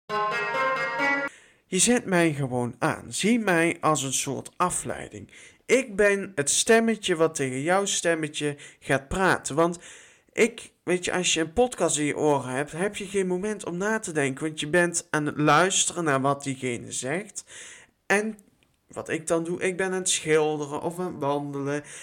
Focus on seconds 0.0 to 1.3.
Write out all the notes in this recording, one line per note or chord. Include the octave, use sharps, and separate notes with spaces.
G#3
A#3
C4
A#3
C#4